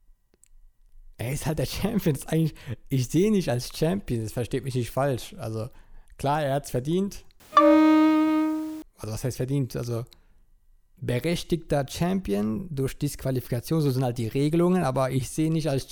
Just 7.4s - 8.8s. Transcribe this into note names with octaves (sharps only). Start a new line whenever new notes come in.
D#4 D5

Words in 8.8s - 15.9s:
Also was heißt verdient? Also berechtigter Champion durch Disqualifikation, so sind halt die Regelungen, aber ich sehe ihn nicht als